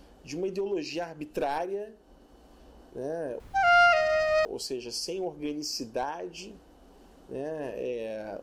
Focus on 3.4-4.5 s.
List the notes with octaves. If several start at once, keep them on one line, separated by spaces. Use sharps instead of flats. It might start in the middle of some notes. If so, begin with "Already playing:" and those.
G5
F5
D#5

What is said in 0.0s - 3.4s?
de uma ideologia arbitrária, né?